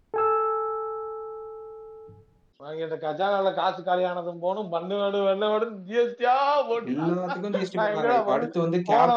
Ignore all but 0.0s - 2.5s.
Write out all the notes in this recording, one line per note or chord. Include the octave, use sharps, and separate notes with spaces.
A4 G#5 E6